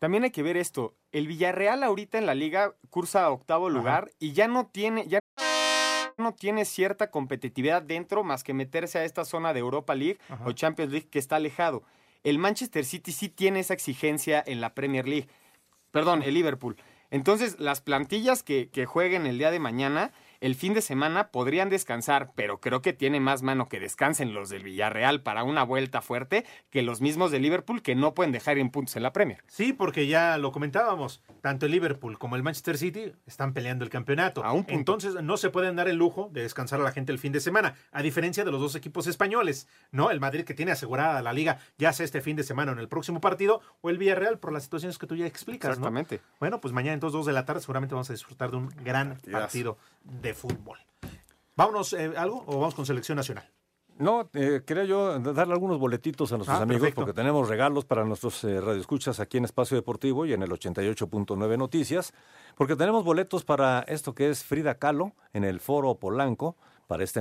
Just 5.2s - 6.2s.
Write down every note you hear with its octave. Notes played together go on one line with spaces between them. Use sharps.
C4 D#4 C5 D#5